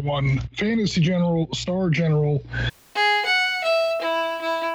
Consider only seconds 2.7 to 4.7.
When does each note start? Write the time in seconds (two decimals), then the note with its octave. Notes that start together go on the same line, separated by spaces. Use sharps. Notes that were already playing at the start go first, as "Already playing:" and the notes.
2.95 G#4
3.25 F#5
3.64 E5
4.02 E4
4.41 E4